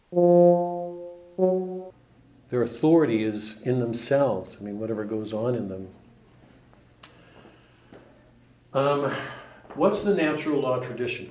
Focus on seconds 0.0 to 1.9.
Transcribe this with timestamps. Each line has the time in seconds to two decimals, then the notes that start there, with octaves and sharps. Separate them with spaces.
0.14 F3
1.39 F#3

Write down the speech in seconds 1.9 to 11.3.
their authority is in themselves. I mean, whatever goes on in them. Um, what's the natural law tradition?